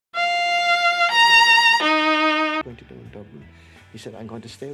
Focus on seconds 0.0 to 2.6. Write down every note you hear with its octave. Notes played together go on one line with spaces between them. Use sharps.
F5
A#5
D#4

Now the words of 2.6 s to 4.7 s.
going to do in Dublin? He said, I'm going to stay